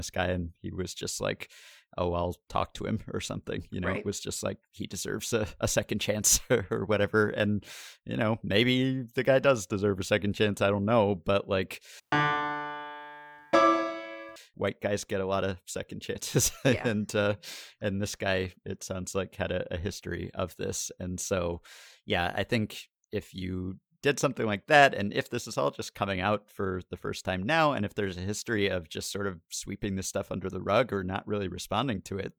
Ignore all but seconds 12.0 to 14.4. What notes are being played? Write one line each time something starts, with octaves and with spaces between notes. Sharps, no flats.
D3
E4 C#5 E5 D6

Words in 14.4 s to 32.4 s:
white guys get a lot of second chances. Yeah. and, uh, and this guy, it sounds like had a, a history of this. And so, yeah, I think if you did something like that, and if this is all just coming out for the first time now, and if there's a history of just sort of sweeping this stuff under the rug or not really responding to it,